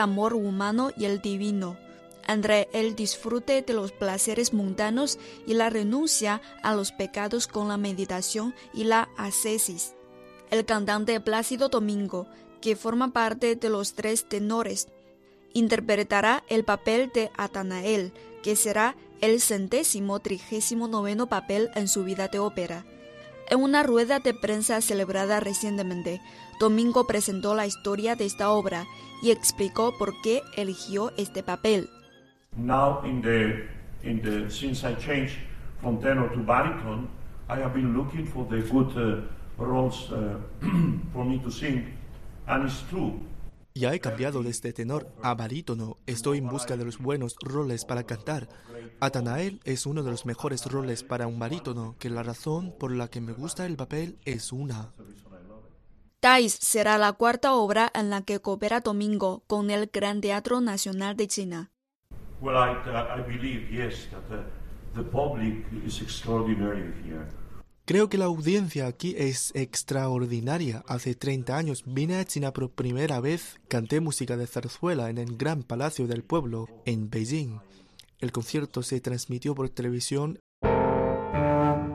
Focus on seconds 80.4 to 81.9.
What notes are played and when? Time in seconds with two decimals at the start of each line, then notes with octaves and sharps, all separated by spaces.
80.63 F1 A2 C3 G#3 A4 A#4
81.33 E2 G#2 D3 D4